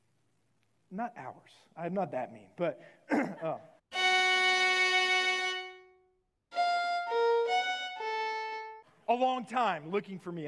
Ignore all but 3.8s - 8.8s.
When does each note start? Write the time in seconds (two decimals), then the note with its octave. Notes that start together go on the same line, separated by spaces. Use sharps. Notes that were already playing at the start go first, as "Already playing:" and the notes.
3.95 F#4 F#5
6.53 F5
7.09 A#4
7.48 F#5
7.98 A4